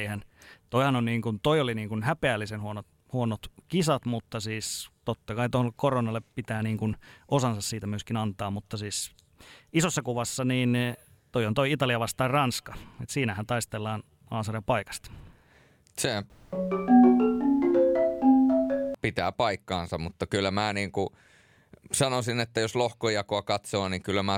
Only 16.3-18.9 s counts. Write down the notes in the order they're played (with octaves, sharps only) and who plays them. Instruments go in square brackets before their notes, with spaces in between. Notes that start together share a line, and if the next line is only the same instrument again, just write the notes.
[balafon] F#3
G4
B3
F#4
A4
C#4
F4
C5
E5
C4
E5
C#5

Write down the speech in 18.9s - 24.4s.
pitää paikkaansa, mutta kyllä mä niin kuin sanoisin, että jos lohkojakoa katsoo, niin kyllä mä